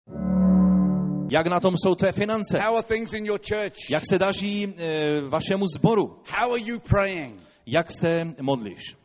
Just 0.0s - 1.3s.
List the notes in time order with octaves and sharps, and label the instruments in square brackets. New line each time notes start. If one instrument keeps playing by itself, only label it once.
[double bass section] D2 D3 F#3